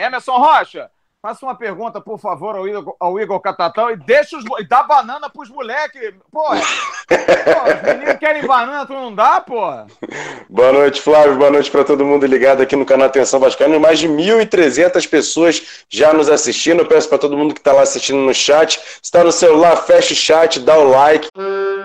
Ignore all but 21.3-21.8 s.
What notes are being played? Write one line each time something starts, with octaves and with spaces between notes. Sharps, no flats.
G3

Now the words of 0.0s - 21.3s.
Emerson Rocha, Faça uma pergunta, por favor, ao Igor, ao Igor Catatal e deixa os, e dá banana pros moleques. Porra, porra, os meninos querem banana, tu não dá, porra? Boa noite, Flávio. Boa noite para todo mundo ligado aqui no canal Atenção Vascaíno. Mais de 1.300 pessoas já nos assistindo. Eu peço para todo mundo que está lá assistindo no chat. Se está no celular, fecha o chat, dá o like.